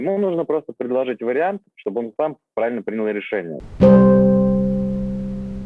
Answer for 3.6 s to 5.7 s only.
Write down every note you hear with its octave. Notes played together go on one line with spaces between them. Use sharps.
C3 G3 C5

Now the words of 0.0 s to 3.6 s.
Ему нужно просто предложить вариант, чтобы он сам правильно принял решение.